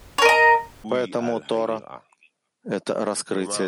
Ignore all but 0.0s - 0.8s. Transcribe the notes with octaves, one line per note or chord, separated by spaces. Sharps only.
A#4 C#5 D#5 A#5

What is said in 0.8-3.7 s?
поэтому Тора— это раскрытие